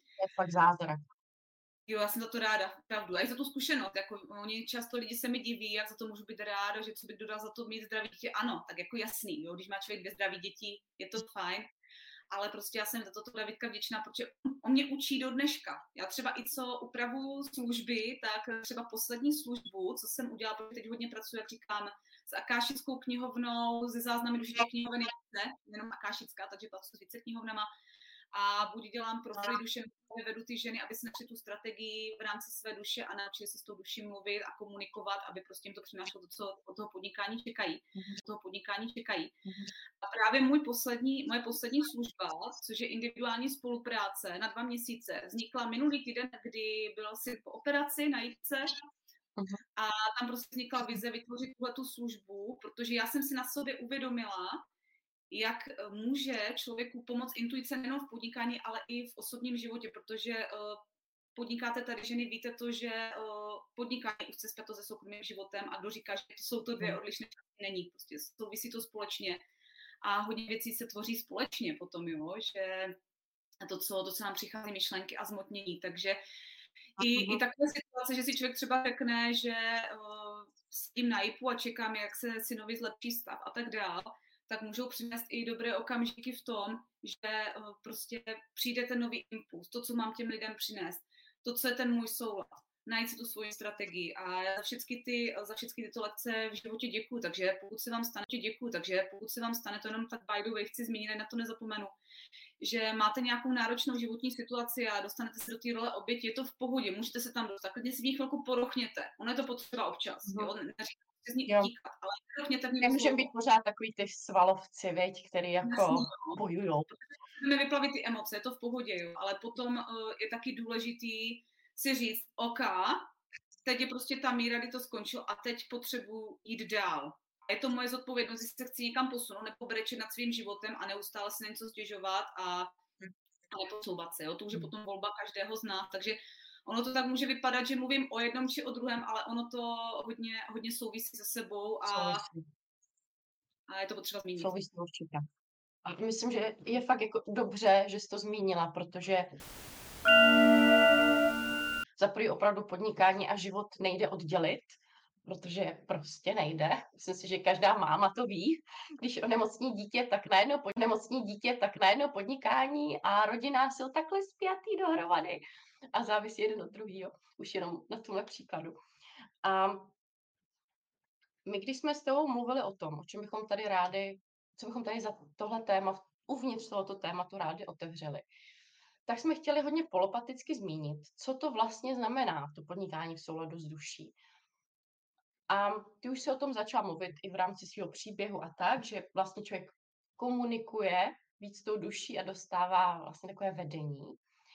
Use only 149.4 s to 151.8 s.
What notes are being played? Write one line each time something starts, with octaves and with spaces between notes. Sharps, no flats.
A#3 D4 E5 F6 F#6 F7